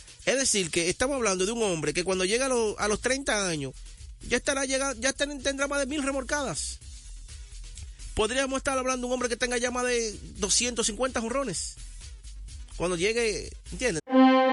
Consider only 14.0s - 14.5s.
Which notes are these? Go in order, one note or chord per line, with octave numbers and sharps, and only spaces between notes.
C4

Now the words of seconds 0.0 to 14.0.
Es decir, que estamos hablando de un hombre que cuando llega a, los- a los 30 años, ya estará ya tendrá más de mil remolcadas. Podríamos estar hablando de un hombre que tenga ya más de 250 jonrones. Cuando llegue, ¿entiende?